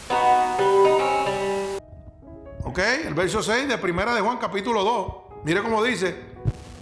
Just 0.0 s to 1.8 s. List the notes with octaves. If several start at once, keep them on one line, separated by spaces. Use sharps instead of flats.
B3 D#4 F#4
G3 B4
D#4
C4 C#4
G3